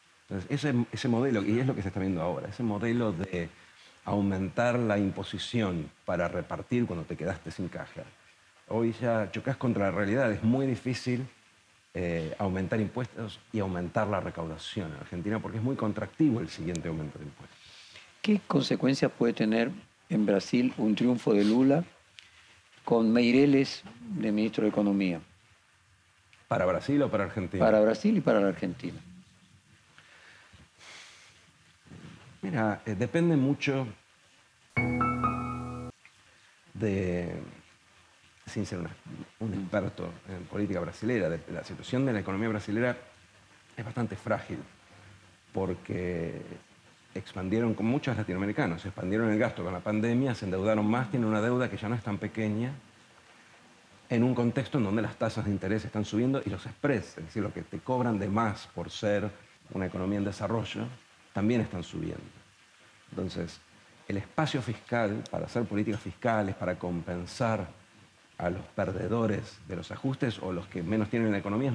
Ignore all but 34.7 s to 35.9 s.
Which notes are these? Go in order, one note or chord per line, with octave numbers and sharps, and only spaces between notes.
E2 B2 C#7
E6
D#6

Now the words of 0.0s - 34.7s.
Entonces ese, ese modelo, y es lo que se está viendo ahora, ese modelo de aumentar la imposición para repartir cuando te quedaste sin caja. Hoy ya chocas contra la realidad, es muy difícil eh, aumentar impuestos y aumentar la recaudación en Argentina porque es muy contractivo el siguiente aumento de impuestos. ¿Qué consecuencias puede tener en Brasil un triunfo de Lula con Meireles de ministro de Economía? ¿Para Brasil o para Argentina? Para Brasil y para la Argentina. Mira, eh, depende mucho